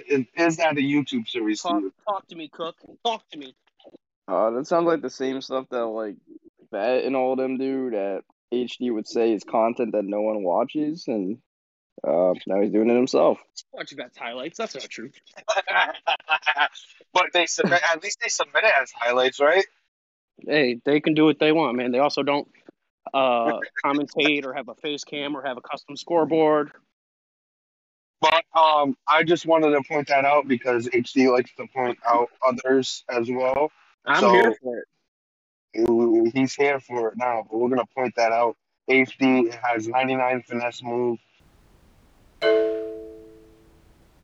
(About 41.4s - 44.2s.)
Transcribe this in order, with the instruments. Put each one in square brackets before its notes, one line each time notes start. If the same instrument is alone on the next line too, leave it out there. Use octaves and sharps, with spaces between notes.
[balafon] E4 A4 D5 E5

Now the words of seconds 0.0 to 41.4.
Is, is that a YouTube series Talk, you? talk to me, Cook. Talk to me. Uh, that sounds like the same stuff that like Bat and all them do that HD would say is content that no one watches, and uh, now he's doing it himself. Watch Bet's highlights. That's not true. but they submit at least they submit it as highlights, right? Hey, they can do what they want, man. They also don't uh, commentate or have a face cam or have a custom scoreboard. But um, I just wanted to point that out because HD likes to point out others as well. I'm So- here for it. He's here for it now, but we're gonna point that out. HD has 99 finesse move